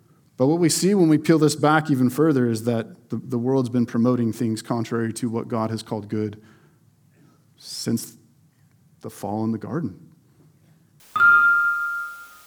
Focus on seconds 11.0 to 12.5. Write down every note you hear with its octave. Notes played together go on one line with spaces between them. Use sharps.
D#6 F6